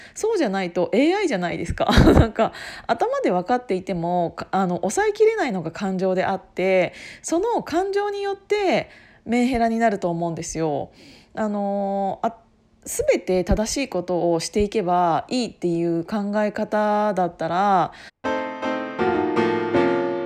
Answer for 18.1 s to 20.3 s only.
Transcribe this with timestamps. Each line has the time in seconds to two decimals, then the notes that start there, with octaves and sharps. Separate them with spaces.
18.24 A3 C4 D#4 A4 C5
18.62 A3 C4 D#4 A4 C5
18.99 A2 F3 A#3 F#4
19.07 F4
19.14 D#4 F#4
19.36 A2 F3 A#3
19.73 C3 F3 A#3 C#4 F4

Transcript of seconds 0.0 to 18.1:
そうじゃないと AI じゃないですか。なんか頭で分かっていてもあの抑えきれないのが感情であってその感情によってメンヘラになると思うんですよ。あのあ全て正しいことをしていけばいいっていう考え方だったら